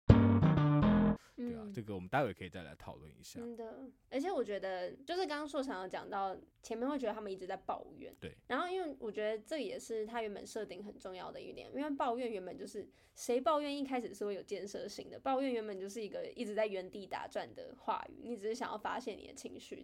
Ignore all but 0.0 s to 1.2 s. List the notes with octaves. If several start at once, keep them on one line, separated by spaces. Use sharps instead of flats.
G2 A#3 C#4
D#3 F#3 G#3 C4
D3 D4
E1 D#2 G#3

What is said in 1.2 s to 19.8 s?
对啊，嗯、这个我们待会可以再来讨论一下。真的，而且我觉得就是刚刚硕想要讲到前面会觉得他们一直在抱怨，对。然后因为我觉得这也是他原本设定很重要的一点，因为抱怨原本就是谁抱怨一开始是会有建设性的，抱怨原本就是一个一直在原地打转的话语，你只是想要发泄你的情绪。